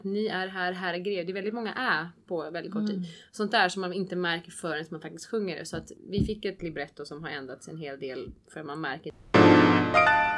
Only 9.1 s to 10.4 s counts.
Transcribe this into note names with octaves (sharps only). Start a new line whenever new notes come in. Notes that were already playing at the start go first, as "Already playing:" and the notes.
G#2 B2 F3 D4 A4
D#5 F5 D#6 D7
A5 F#6 A6